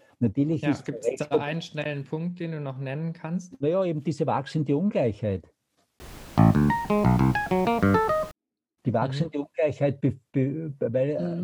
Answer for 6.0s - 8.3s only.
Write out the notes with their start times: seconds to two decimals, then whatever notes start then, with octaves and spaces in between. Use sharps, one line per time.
6.38 A1
6.55 D2
6.70 A#5
6.90 G#3
7.05 B1
7.19 C2
7.35 G#5
7.51 F#3
7.67 A#3
7.83 G2
7.94 A4
8.09 D#5